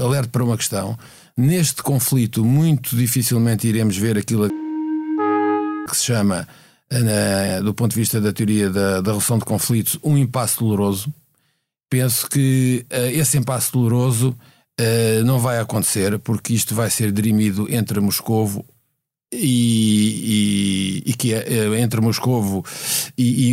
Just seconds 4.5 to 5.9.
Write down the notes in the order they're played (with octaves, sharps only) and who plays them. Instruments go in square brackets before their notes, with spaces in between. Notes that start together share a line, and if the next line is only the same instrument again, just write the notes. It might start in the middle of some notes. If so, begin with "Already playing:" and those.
Already playing: [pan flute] D#4
[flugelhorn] G#4